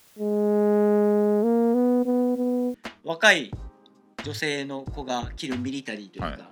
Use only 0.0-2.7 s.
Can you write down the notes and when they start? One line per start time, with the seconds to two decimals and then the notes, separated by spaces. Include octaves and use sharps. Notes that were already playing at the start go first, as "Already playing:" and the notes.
0.19 G#3
1.43 A#3
1.74 B3
2.06 B3
2.37 B3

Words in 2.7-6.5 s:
若い女性の子が着るミリタリーというか、はい。